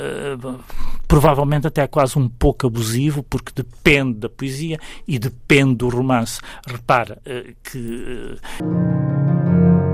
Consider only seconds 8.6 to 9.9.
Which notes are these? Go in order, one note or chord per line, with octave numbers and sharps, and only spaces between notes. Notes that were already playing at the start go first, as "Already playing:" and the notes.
Already playing: A#2 C#3 F3 G#3 B3 D#4
F2
G#3
C#3
F3
F#2
F3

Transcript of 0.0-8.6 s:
provavelmente até quase um pouco abusivo, porque depende da poesia e depende do romance. Repara uh, que uh,